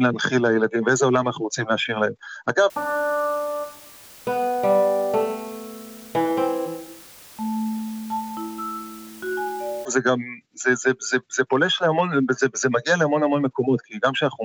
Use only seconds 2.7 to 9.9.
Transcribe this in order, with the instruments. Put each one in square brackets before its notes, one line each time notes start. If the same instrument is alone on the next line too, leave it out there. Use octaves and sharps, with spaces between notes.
[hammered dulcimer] D4
[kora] B3
G3
A3
E3
C4
[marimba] A3
A5
E4
E6
F#4
G#5
D5